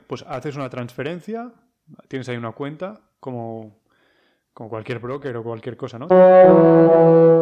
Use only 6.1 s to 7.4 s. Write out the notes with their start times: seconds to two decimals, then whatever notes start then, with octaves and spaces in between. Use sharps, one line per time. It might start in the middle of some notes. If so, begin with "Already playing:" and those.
Already playing: F#3
6.44 E3
6.89 E3